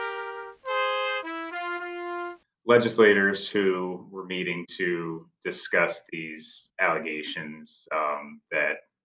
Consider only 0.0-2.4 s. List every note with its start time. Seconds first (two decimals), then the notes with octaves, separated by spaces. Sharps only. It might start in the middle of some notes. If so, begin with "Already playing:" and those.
Already playing: G4 A#4
0.66 G#4 C5
1.23 E4
1.51 F4
1.79 F4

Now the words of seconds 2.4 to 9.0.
legislators who were meeting to discuss these allegations um, that